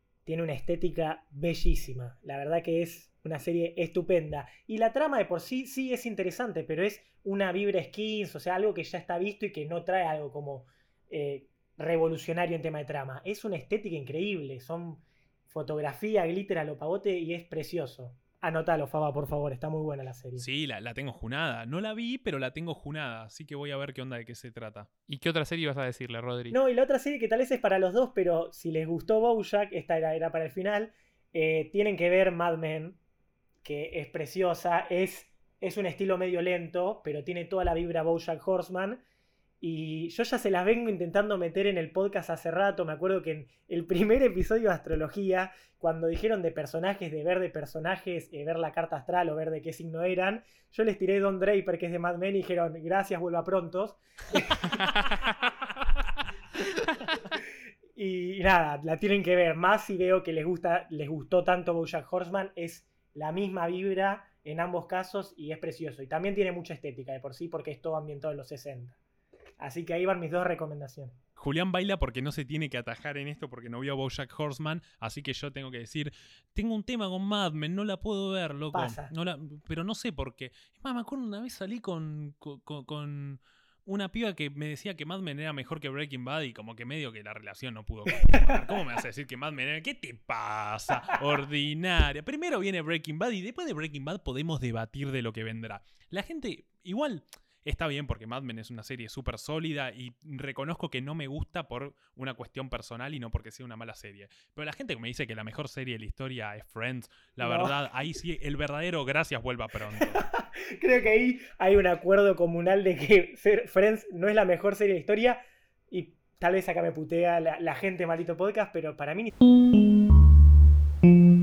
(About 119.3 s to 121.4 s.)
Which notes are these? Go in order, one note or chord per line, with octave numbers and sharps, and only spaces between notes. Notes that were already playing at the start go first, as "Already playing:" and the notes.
B3
G#3
D2
F3